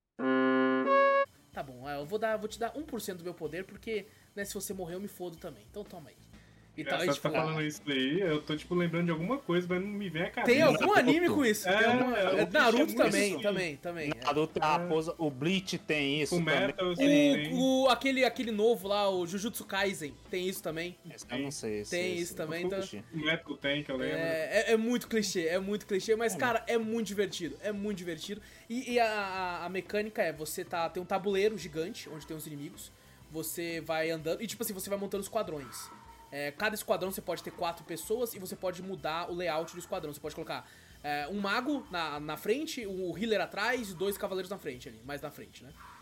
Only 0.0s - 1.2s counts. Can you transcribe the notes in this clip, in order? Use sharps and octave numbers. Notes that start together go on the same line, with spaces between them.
C3
C#5